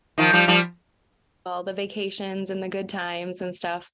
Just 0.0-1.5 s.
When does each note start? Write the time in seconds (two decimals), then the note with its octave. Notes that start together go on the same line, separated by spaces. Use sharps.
0.18 D#3 F3
0.33 F3 G3
0.48 F3 G3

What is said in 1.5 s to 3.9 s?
all the vacations and the good times and stuff,